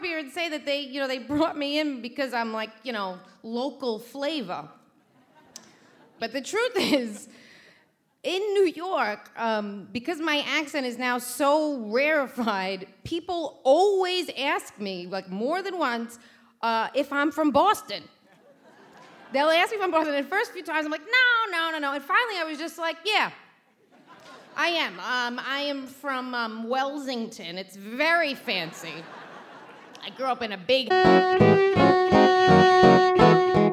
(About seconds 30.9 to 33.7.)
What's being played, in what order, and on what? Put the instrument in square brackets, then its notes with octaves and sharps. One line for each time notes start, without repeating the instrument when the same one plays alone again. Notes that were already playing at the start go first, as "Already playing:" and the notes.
Already playing: [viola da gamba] F#4
[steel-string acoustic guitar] F#3 A#3 C#4 E4
[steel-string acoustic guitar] A2 E3 G#3 B3 [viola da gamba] G4
[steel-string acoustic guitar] A2 F3 G#3 C#4 F4 [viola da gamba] F#4
[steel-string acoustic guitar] G#3 C4 D#4 [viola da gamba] F#4
[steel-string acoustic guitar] F#2 D#3 F#3 A#3
E2 C#3 F#3 A#3 D#4
[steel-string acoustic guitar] E3 G#3 B3 E4 A4 [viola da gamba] F#4
[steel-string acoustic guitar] E3 G#3